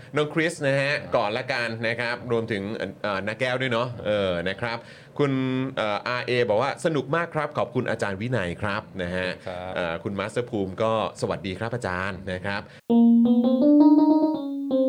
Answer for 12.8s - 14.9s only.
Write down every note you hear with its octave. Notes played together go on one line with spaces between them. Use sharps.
A#3
B3
C4
D4
D#4
D#4
D#4
D#4
C#4
C4